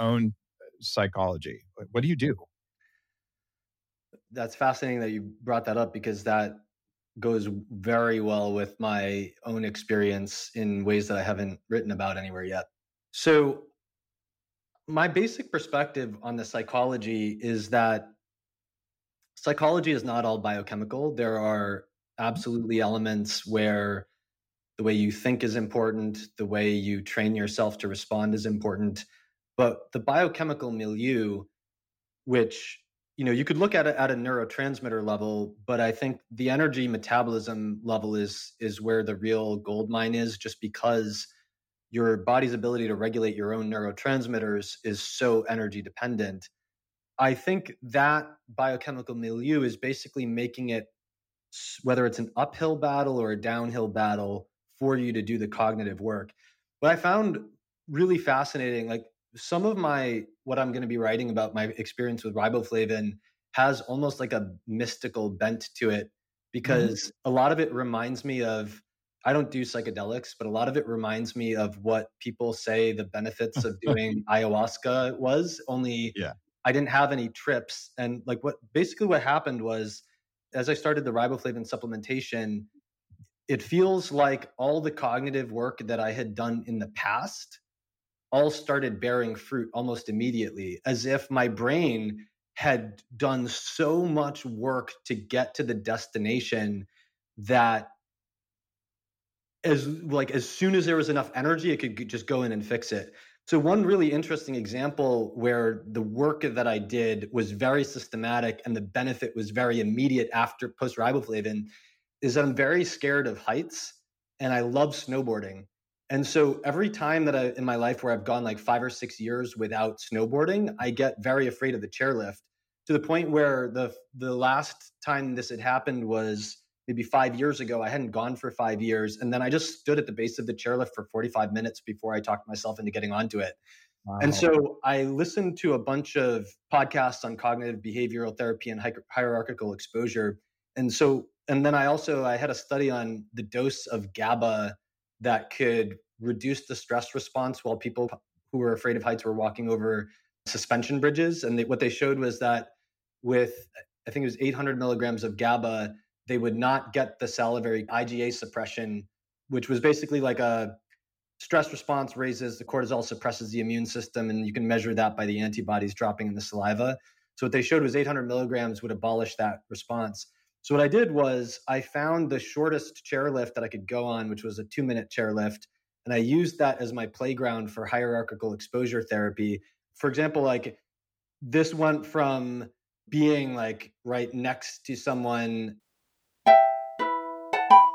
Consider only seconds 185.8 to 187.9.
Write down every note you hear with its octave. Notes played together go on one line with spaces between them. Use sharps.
E5 G5
E4 B4
F#5 A5
G5 B5